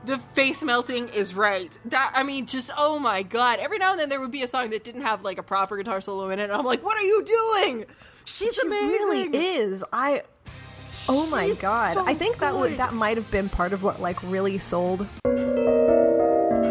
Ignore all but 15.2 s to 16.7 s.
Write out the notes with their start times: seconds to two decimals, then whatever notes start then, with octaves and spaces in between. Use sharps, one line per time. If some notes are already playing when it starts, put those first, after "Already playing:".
15.25 B3 B4 C#5
15.46 C5 D5
15.57 A#4
15.67 C#5 D#5
15.88 E4 D5 E5
16.19 G4 D#5 F5
16.50 A#3 D5 E5